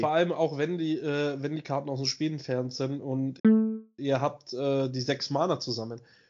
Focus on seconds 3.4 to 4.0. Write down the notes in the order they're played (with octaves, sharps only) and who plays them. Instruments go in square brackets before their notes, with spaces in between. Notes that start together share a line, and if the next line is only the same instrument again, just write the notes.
[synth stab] A3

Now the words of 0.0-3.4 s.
Vor allem auch wenn die, äh, wenn die Karten aus dem Spiel entfernt sind und